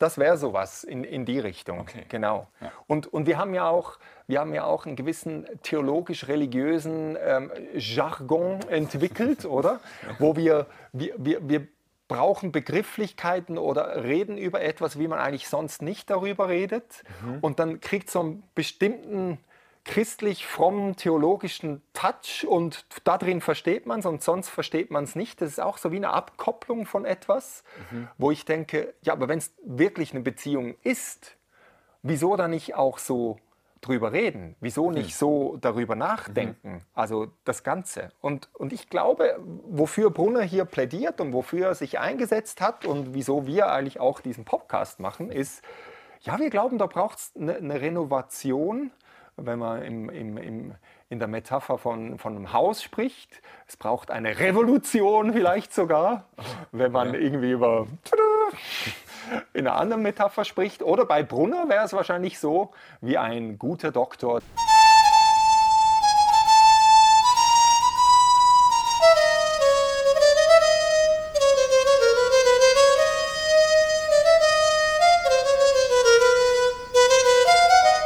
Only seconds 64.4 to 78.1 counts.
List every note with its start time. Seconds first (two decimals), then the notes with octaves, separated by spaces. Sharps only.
64.57 A#5
64.67 A5
65.04 G#5
65.11 A5
66.01 G#5
66.16 G#5
66.27 A#5
66.32 A5
66.46 A5
67.23 B5
67.36 A#5
67.81 B5
67.96 B5
68.70 A#5
68.85 A#5
69.01 E5
69.15 D#5
69.60 C#5
70.05 C#5
70.15 D#5
70.20 D5
70.36 D#5
70.48 E5
70.60 D#5
71.35 D5
71.40 C#5
71.56 C5
71.70 C5
71.86 C#5
72.00 A#4
72.15 B4
72.30 C5
72.44 B4
72.60 C5
72.75 C#5
72.97 D#5
74.10 D5
74.24 E5
74.40 D#5
75.00 F5
75.24 C#5
75.29 C5
75.44 C#5
75.59 C#5
75.74 C5
75.89 B4
76.04 A#4
76.20 B4
76.94 B4
77.09 C5
77.24 B4
77.46 F5
77.69 F#5
77.84 D#5